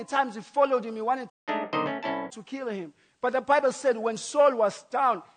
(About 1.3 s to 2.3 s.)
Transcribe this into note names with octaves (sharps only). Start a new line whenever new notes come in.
G#3 A3 D4 D#4
B1 D3 D#3 D#4 C5 D#5
A3 C#4
C2 C#4 E4 A5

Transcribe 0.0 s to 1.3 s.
times. He followed him. He wanted